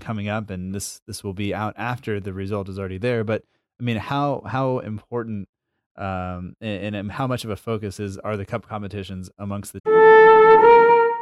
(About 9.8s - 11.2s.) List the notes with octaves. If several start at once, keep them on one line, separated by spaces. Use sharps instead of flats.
A4
A#4